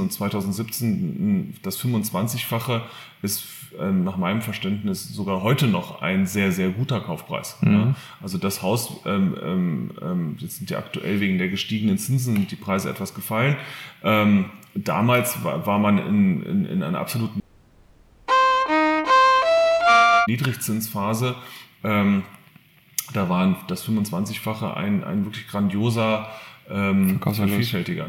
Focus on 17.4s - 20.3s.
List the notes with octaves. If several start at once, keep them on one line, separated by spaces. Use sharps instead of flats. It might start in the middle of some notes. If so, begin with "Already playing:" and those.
C5
D#4
C5
E5
F5 D6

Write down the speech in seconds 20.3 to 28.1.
Niedrigzinsphase. Ähm, da waren das 25-fache ein, ein wirklich grandioser ähm, Vielfältiger,